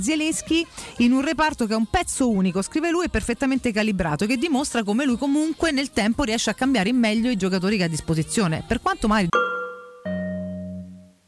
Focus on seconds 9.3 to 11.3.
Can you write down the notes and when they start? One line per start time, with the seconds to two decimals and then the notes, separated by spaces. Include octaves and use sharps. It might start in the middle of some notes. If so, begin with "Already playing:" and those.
9.33 B4 D6
10.05 F#2 D#5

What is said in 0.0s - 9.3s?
Zielinski in un reparto che è un pezzo unico scrive lui è perfettamente calibrato che dimostra come lui comunque nel tempo riesce a cambiare in meglio i giocatori che ha a disposizione per quanto magari